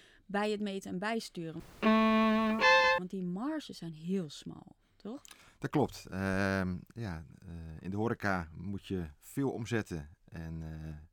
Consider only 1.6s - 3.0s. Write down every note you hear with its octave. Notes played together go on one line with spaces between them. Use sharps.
A3
C5 A5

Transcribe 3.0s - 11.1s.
Want die marges zijn heel smal, toch? Dat klopt. Ehm, ja, eh, in de horeca moet je veel omzetten en, eh,